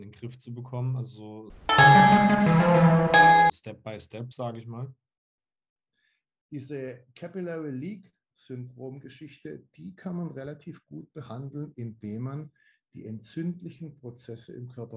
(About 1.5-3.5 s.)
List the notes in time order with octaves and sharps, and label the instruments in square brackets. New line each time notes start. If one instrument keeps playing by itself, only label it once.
[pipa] A4
[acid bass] C#3 [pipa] G#4
[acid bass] G3
G#3
G#3
E3
F3
E3
[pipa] G#4